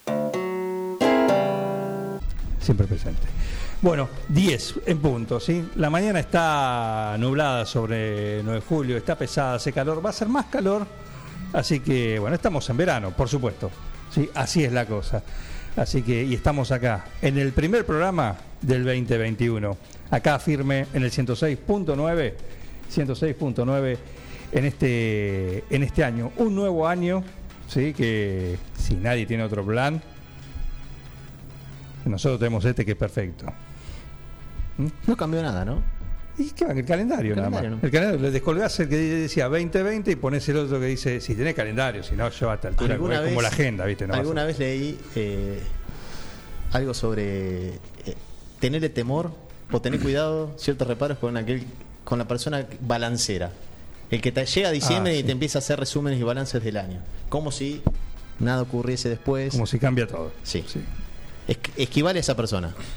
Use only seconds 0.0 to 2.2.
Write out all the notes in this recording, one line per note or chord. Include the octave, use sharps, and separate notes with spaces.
D2
F#3
C4 E4 G4 G#4 A#4
E2 C#3 G3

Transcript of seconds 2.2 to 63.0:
Siempre presente. Bueno, 10 en punto, ¿sí? La mañana está nublada sobre 9 de julio, está pesada, hace calor, va a ser más calor, así que, bueno, estamos en verano, por supuesto, ¿sí? Así es la cosa. Así que, y estamos acá, en el primer programa del 2021, acá firme en el 106.9, 106.9 en este, en este año, un nuevo año, ¿sí? Que si nadie tiene otro plan, nosotros tenemos este que es perfecto. No cambió nada, ¿no? ¿Y qué va? El calendario, El nada calendario, más. ¿no? El calendario, le descolgás el que decía 2020 y pones el otro que dice, si tenés calendario, si no, yo a esta altura ¿Alguna es como vez- la agenda, ¿viste? No alguna vez leí eh, algo sobre eh, tenerle temor o tener cuidado, ciertos reparos con aquel con la persona balancera. El que te llega a diciembre Ah, y te empieza a hacer resúmenes y balances del año. Como si nada ocurriese después. Como si cambia todo. Sí. Es- esquivale a esa persona.